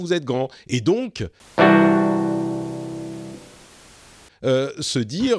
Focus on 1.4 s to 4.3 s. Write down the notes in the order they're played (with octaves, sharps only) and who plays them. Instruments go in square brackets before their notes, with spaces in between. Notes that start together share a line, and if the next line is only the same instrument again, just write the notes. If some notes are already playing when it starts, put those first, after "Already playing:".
[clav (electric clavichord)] C2 E3 G3 D4 F#4